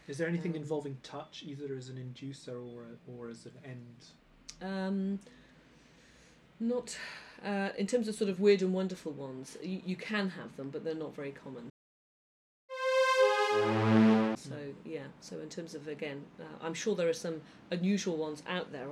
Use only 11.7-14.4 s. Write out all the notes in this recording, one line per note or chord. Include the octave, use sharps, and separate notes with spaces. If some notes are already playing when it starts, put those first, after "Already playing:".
C5
G#4
A2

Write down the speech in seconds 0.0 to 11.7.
Is there anything Um, involving touch, either as an inducer or a, or as an end? Um, not uh, in terms of sort of weird and wonderful ones. You, you can have them, but they're not very common.